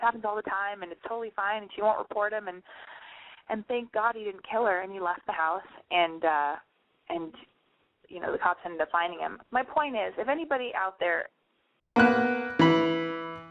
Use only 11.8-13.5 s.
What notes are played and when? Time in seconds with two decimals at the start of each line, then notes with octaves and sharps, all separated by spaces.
11.96 A#3 B3 F#6
12.59 E3 B5